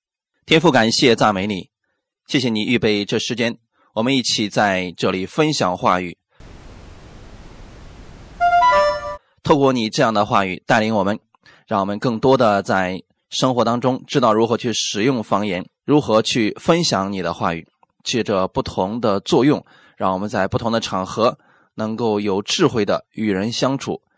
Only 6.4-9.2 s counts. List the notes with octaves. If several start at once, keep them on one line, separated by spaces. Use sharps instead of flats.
F5
F5
B5
D5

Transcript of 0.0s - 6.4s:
天父，感谢赞美你，谢谢你预备这时间，我们一起在这里分享话语，